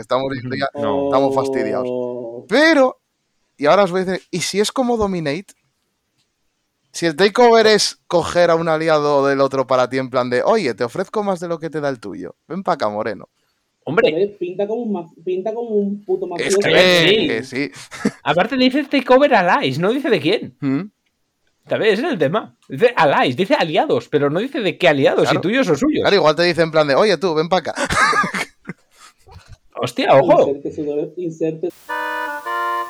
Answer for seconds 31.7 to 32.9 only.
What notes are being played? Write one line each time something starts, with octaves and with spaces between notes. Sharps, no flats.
D#4 B4 D5
D4
F4 A#4 D5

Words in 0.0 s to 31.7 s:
estamos diciendo ya... No. estamos fastidiados. Pero, y ahora os voy a decir, ¿y si es como Dominate? Si el takeover es coger a un aliado del otro para ti en plan de, oye, te ofrezco más de lo que te da el tuyo. Ven para acá, Moreno. Hombre, pinta como un, pinta como un puto Es mafioso. que, sí. que sí. aparte dice takeover allies, no dice de quién. ¿Mm? ¿Sabes? Ese es el tema. Dice allies, dice aliados, pero no dice de qué aliados, Claro. si tuyos o suyos. Claro, igual te dice en plan de, oye tú, ven para acá. Hostia, ojo. Inserte sudores, inserte